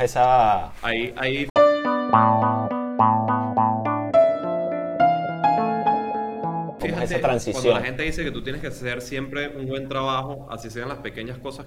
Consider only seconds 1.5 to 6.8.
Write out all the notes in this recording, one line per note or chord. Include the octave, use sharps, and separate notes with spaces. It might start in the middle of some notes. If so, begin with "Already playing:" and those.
D4 D5
B3
A2
B3
B3
A2
B3
A2
D4
D4 E5
F3
D4
E3 F5
E3
G#5
A3
A3 G#5
A3
E3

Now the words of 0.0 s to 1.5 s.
es esa, ahí, ahí,